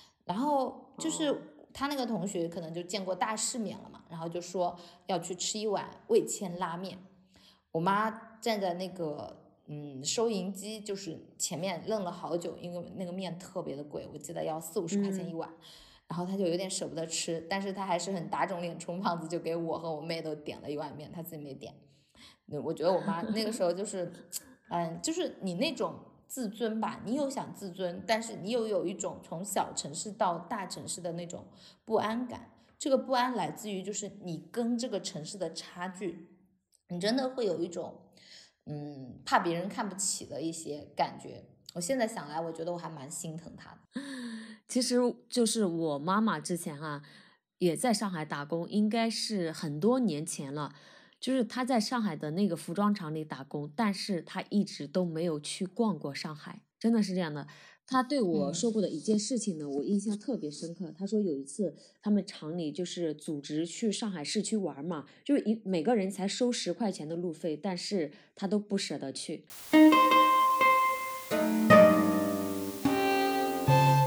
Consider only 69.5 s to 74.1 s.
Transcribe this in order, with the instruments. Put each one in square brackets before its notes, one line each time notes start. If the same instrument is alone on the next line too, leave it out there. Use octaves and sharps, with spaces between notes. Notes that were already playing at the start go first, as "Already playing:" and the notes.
[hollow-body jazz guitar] D#4
C5
C5
C5
[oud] F#3 A3 D#4
[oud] G2 C#4 D#4 [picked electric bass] F#3 G#3 [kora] D5 D#5
[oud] F2 F3 [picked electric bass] C#4 [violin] G4
[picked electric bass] C#3 [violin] C5 A5